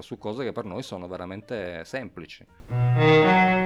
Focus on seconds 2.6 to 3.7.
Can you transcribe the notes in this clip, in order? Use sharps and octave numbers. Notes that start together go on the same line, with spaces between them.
B2
D#3
F#3